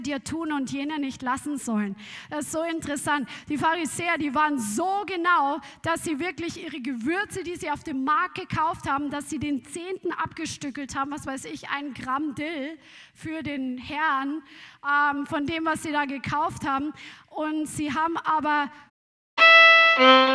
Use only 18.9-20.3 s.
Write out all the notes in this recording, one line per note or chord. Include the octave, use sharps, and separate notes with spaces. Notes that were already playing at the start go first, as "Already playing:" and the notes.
E5
C4